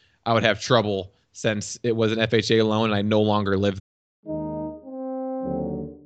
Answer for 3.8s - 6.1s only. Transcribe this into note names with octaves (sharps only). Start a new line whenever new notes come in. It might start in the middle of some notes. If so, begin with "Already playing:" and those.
D#2 D#3 G#3 D#4
C4
D#2 D3 F#3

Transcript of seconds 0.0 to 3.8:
I would have trouble since it was an FHA loan and I no longer live